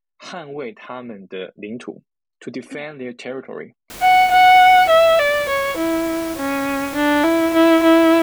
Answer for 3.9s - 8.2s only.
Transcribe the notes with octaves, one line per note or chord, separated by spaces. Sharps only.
F#5
F#5
E5
D5
C#5
E4
C#4
D4
E4
E4
E4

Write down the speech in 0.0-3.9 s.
捍卫他们的领土，to defend their territory